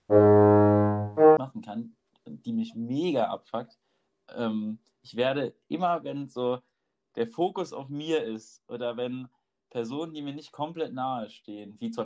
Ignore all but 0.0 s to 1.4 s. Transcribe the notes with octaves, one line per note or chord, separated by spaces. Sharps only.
G#2
D#3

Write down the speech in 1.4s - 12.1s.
machen kann, die mich mega abfuckt. Ähm, ich werde immer, wenn so der Fokus auf mir ist oder wenn Personen, die mir nicht komplett nahe stehen, wie zum